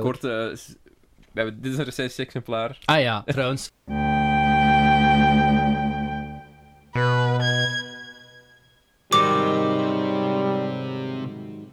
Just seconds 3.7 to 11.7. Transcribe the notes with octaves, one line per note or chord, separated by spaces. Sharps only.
D2 G5
B2 B4
G#6
G#2 C3 D#3 F#3 G3 C5 D6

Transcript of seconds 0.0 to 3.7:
korte... hebben, dit is een recensie-exemplaar. Ah ja, trouwens.